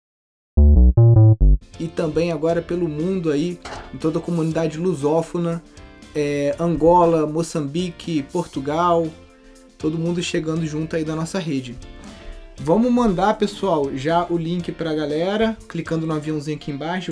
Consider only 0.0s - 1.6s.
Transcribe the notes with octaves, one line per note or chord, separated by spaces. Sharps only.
D2
B1
A#2
A2
G1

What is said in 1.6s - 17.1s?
e também agora pelo mundo aí, em toda a comunidade lusófona, é, Angola, Moçambique, Portugal, todo mundo chegando junto aí da nossa rede. Vamos mandar, pessoal, já o link para a galera, clicando no aviãozinho aqui embaixo,